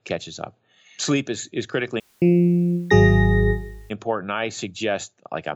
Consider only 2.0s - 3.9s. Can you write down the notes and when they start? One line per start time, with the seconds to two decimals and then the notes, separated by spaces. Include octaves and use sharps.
2.22 F3
2.91 G#1 F#3 G#4 A#6